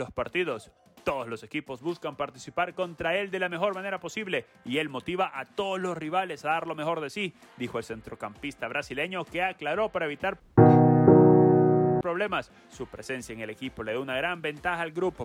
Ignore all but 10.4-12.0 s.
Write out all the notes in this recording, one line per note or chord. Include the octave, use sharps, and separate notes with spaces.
B2 D#3
D#3 F#3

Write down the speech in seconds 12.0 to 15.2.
problemas. Su presencia en el equipo le da una gran ventaja al grupo